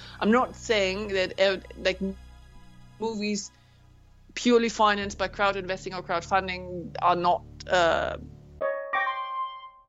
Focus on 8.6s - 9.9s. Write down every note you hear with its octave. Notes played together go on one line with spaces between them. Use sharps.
C#5 D#5
G5 C#6 D6 A#6
C6